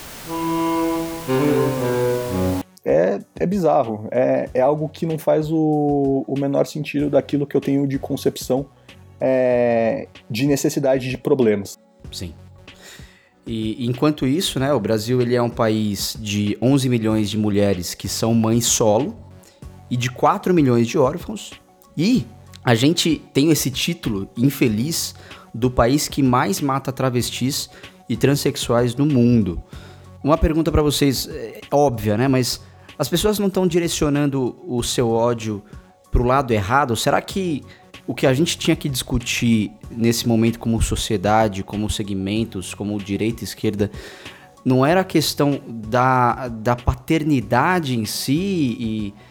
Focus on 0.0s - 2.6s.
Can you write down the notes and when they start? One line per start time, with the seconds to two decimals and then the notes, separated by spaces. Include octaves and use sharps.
0.25 E3
1.28 C3
1.39 D3
1.51 C3
1.79 B2
2.29 F#2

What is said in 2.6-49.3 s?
é, é bizarro. É, é algo que não faz o, o menor sentido daquilo que eu tenho de concepção é, de necessidade de problemas. Sim. E enquanto isso, né, o Brasil ele é um país de 11 milhões de mulheres que são mães solo e de 4 milhões de órfãos. E a gente tem esse título infeliz do país que mais mata travestis e transexuais no mundo. Uma pergunta para vocês, é óbvia, né? Mas as pessoas não estão direcionando o seu ódio pro lado errado? Será que o que a gente tinha que discutir nesse momento como sociedade, como segmentos, como direita e esquerda, não era a questão da, da paternidade em si e,